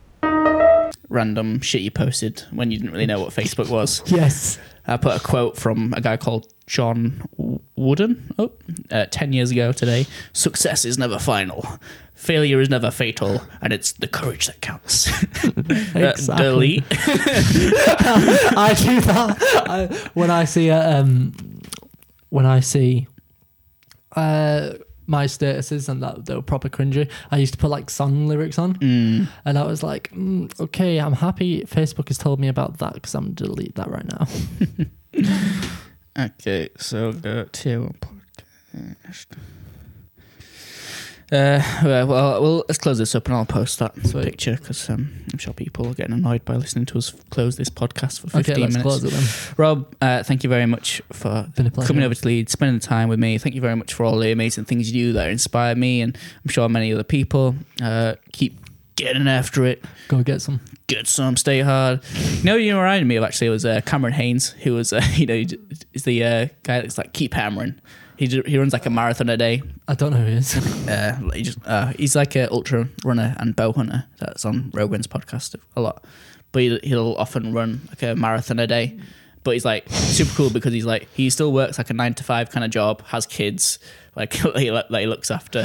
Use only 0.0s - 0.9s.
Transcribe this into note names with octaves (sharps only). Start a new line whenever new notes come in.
D#4
D#5
E5